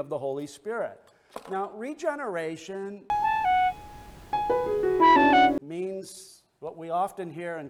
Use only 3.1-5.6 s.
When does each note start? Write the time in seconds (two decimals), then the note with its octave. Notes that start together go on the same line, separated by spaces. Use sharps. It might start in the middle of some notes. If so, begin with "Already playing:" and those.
Already playing: G#5
3.22 A5
3.44 F#5
4.33 G#5
4.50 B4
4.66 G#4
4.83 F#4
5.00 E4 B5
5.16 C#4 A5
5.22 D4
5.33 F#5